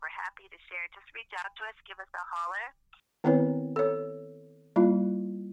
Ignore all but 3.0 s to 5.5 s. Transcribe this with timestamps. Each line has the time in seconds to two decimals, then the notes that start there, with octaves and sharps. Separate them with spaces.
3.24 D#3 B3 C4 E4 B4 C#5
3.76 A4 C#5
4.76 G3 A#3 E4 F4